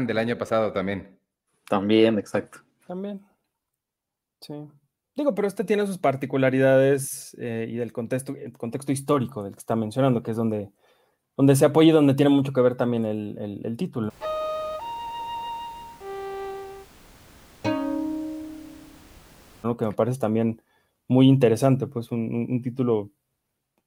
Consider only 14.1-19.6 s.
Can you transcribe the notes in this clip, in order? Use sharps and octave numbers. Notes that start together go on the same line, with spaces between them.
D#5
A#5
G4
C#4 D#4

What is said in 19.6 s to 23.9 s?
¿no? Que me parece también muy interesante, pues un, título,